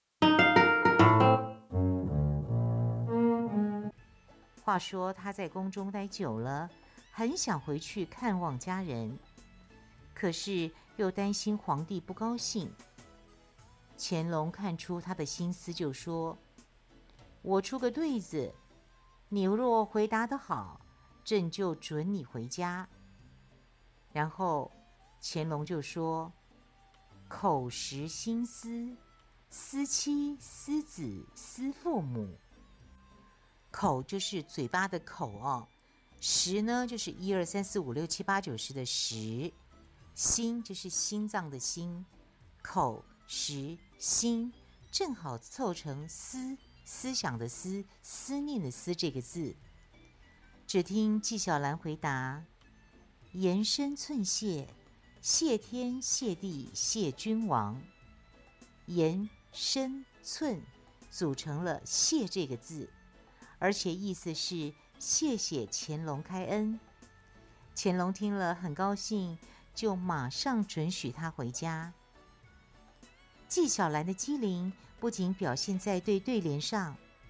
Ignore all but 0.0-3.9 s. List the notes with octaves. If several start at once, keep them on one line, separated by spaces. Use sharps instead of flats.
D#4
F5
A#4
A#4
A2
C4
F#2
D2
A#1
A#3
G#3